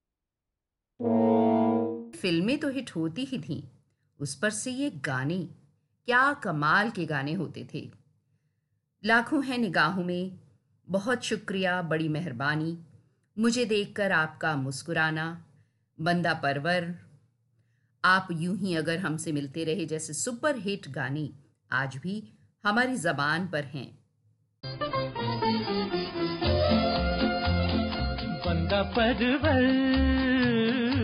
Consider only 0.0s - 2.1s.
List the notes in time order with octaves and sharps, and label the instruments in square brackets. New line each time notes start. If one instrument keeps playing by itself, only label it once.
[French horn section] A2 A#3